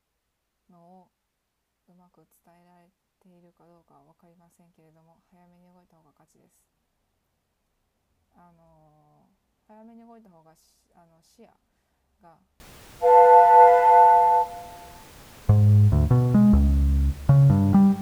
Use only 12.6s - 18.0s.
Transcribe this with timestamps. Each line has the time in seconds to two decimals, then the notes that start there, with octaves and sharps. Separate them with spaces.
13.02 B4 F5 A5
15.49 G#2
15.92 D2
16.11 B2
16.34 G#3
16.53 C#2
17.29 C#3
17.50 G2
17.74 G3